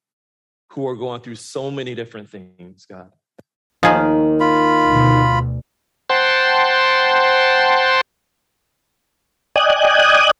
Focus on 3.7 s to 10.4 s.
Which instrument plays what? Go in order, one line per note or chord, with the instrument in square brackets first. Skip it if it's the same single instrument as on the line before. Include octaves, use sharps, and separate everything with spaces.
[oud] D#2 D#3 D#4 [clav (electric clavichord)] F3 G#4
[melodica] F4 B5
[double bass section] D2 B2
[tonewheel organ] C5 F#5 G5 A5 C6
D5 D#5 G5 G#5 D#6 F#6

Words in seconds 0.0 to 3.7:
who are going through so many different things, God,